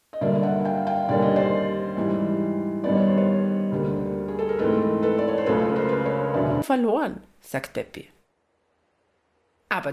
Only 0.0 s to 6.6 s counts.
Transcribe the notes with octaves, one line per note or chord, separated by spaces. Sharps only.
D#5
G1 G2 D3 F#3 A#3 D5 E5
E5 F#5
F5 G5
F5 G5
D#2 D3 G3 A#3 C#4 D5
D#5
C5 D5
G#2 E3 G3
G2 D#3 G3 B3 D5
C#5
C5
B4 C#5
D2 D3 G3 A#3
G#4
A4
A#4
G#2 E3 A3 C4 A4 B4
A4 B4
D5
C#5
C5
C#2 C#3 F#3 A3 A4 B4
B4
A#4 C5
B4
C5
B4 C#5
E1 D2 D3 F#3 D5 E5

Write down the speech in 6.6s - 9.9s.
verloren, sagt Peppi. Aber